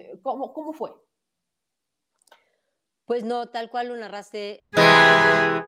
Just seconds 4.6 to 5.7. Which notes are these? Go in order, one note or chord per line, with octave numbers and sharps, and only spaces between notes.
C3 E3 G#3 G#4 B4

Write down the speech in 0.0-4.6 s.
eh, cómo, cómo fue? Pues no, tal cual lo narraste